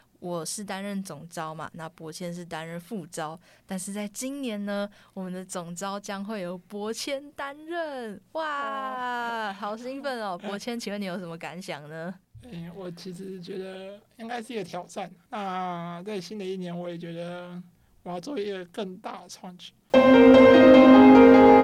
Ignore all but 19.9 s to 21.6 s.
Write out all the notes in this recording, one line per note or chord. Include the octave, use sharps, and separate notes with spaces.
C4 C5
A#4
C4 C5
D#4 D#5
C4 C5
G#4
A#4
G#4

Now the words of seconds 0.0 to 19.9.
我是担任总招嘛，那博谦是担任副招，但是在今年呢，我们的总招将会由博谦担任，哇，好兴奋哦！博谦，请问你有什么感想呢？嗯，我其实觉得应该是一个挑战。那在新的一年，我也觉得我要做一个更大的创举，